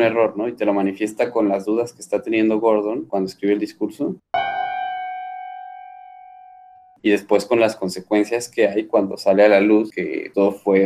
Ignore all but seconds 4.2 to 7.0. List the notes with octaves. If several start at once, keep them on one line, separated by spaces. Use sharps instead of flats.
F#5 G5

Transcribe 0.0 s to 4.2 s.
error, ¿no? Y te lo manifiesta con las dudas que está teniendo Gordon cuando escribe el discurso